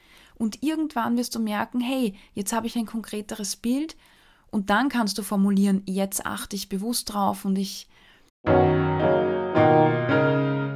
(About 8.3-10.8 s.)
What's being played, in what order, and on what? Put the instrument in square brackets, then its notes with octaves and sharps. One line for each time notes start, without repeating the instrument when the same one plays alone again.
[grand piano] F#2 D#3 F#3 C#4 [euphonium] B2
[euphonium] C#3 [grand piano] F#3 A#3 D#4
[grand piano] B2 A#3 F4 [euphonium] D#3
[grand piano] C#3 G#3 D#4 A#4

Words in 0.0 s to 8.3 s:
Und irgendwann wirst du merken, hey, jetzt habe ich ein konkreteres Bild und dann kannst du formulieren, jetzt achte ich bewusst drauf und ich,